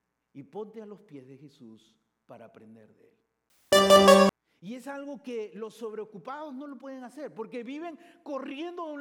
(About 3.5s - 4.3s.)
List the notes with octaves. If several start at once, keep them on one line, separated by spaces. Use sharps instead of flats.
G3 G4 D5
D5
G3 G4
C#5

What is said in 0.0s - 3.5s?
y ponte a los pies de Jesús para aprender de él.